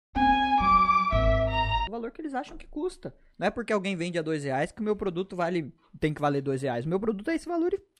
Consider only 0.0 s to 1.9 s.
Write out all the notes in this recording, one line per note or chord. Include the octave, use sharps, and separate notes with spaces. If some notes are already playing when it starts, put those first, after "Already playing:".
C4 G#5
F#3 D6
G#1 E5
A#5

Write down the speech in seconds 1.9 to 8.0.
o valor que eles acham que custa. Não é porque alguém vende a dois reais que o meu produto vale, tem que valer dois reais. O meu produto é esse valor e